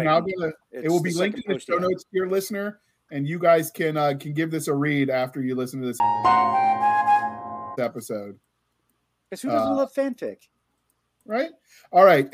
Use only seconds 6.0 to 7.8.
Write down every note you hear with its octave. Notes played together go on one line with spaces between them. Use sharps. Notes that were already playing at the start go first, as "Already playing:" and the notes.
Already playing: G#5 A#5
F#5 A#5 C6
G5
G#5
G#5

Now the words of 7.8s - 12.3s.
episode. Guess who doesn't uh, love fanfic? Right. All right.